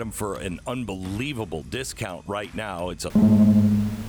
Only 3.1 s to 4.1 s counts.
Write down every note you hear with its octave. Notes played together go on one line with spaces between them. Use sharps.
G#2 G#3 A3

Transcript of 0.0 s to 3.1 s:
them for an unbelievable discount right now. It's a